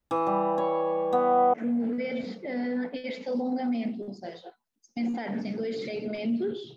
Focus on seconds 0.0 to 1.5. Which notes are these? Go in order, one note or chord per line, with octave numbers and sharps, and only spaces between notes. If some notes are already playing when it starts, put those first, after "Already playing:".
E3
G3
C#5
B3